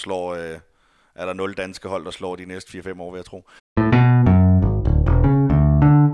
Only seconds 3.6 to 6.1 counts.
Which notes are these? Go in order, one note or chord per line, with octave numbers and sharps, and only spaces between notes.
A2
B2
F#2
G#1
D1
E1
C#3
D2
D3